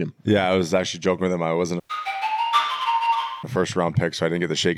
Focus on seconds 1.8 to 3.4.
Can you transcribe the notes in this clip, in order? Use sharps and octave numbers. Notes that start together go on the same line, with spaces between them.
D#6
G5
A5
A#5
D6
C6
C6
A#5
A#5
D6
C6